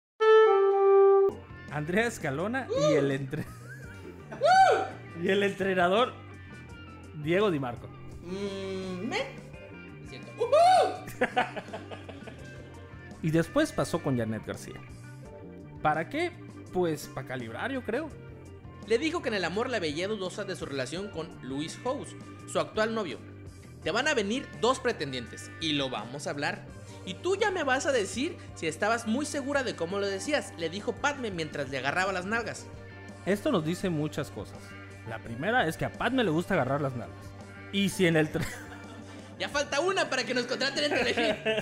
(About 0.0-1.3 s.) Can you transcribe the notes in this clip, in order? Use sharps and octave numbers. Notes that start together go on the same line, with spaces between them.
A4
G4
G4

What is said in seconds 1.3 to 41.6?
Andrea Escalona y el entre... y el entrenador Diego Di Marco. Mm, me. Siento. Y después pasó con Janet García. ¿Para qué? Pues para calibrar, yo creo. Le dijo que en el amor la veía dudosa de su relación con Luis House, su actual novio. Te van a venir dos pretendientes y lo vamos a hablar. Y tú ya me vas a decir si estabas muy segura de cómo lo decías, le dijo Padme mientras le agarraba las nalgas. Esto nos dice muchas cosas. La primera es que a Padme le gusta agarrar las nalgas. Y si en el... Ya falta una para que nos contraten en Telehit.